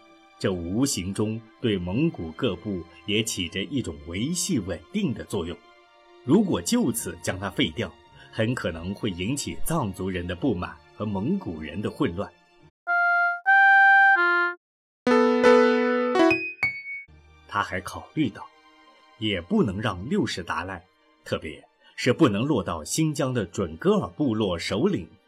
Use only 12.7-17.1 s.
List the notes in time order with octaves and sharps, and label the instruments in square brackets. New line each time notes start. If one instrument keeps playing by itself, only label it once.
[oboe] F5
G5
F4
[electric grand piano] B3 A4
B3 A4 B4
E4 F#4
D#7
C#7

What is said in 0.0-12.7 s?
这无形中对蒙古各部也起着一种维系稳定的作用。如果就此将他废掉，很可能会引起藏族人的不满和蒙古人的混乱。